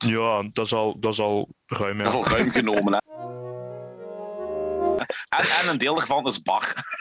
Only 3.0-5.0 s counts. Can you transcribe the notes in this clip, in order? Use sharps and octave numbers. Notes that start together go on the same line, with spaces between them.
D#4
B2 F4
F#4
F#3
G#4
G#3 A#4
G#4
D#2 F#4
G#3 F4